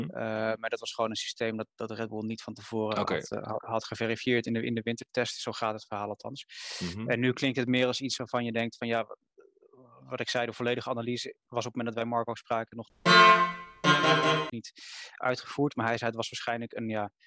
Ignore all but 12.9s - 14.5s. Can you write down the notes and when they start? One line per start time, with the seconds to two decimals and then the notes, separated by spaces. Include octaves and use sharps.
13.06 F3 A3
13.84 D3 F3
14.03 C3 D#3
14.23 C3 D#3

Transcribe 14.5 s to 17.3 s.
niet uitgevoerd. Maar hij zei het was waarschijnlijk een, ja,